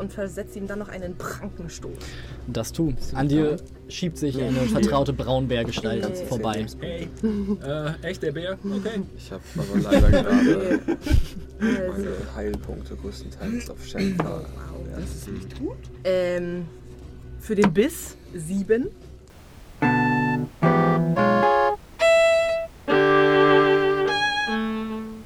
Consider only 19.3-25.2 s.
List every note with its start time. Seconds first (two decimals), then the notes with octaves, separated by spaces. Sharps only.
19.82 B2 D3 A5
20.63 G#2 E3 F3 B3 G4
21.16 B1 G#3 F4 C#5
21.43 G#4
21.99 E5
22.88 D3 G4
24.08 G#5
24.48 A3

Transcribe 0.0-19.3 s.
und versetze ihm dann noch einen Prankenstoß. Das tu. An dir schiebt sich eine vertraute Braunbärgestalt Äh, vorbei. Hey, äh, echt der Bär? Okay. Ich habe aber leider gerade Also, meine Heilpunkte größtenteils auf Shelter. ähm, für den Biss 7.